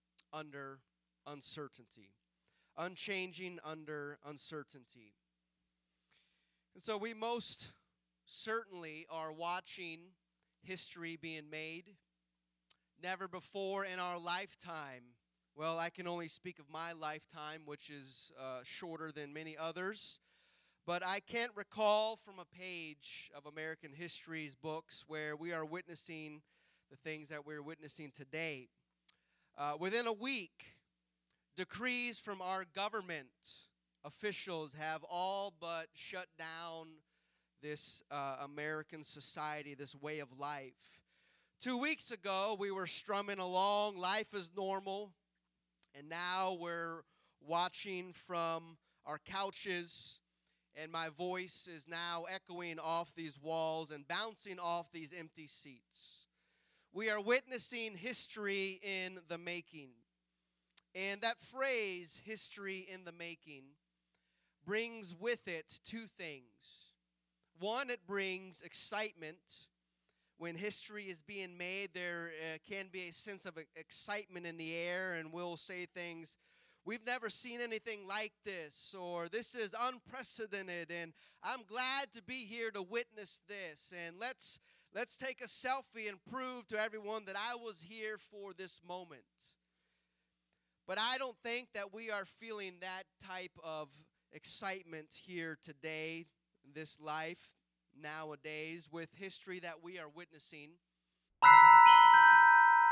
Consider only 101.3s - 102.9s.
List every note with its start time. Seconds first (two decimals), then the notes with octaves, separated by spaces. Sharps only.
101.42 A#5 B5 E6 F#6 B6 C7
101.86 D#7 F#7 G7
102.14 G6